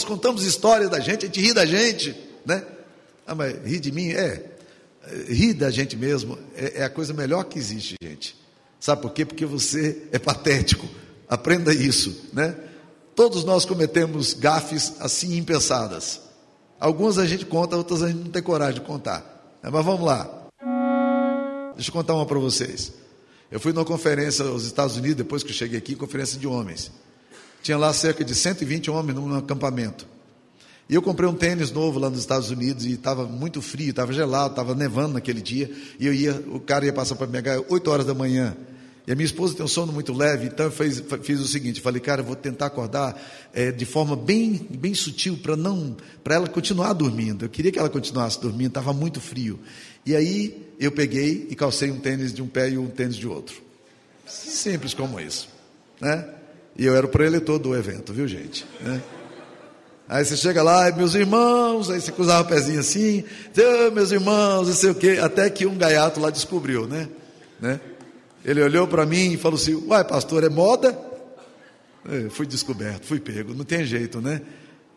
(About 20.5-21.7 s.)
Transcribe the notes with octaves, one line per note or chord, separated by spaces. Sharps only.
B3 C#4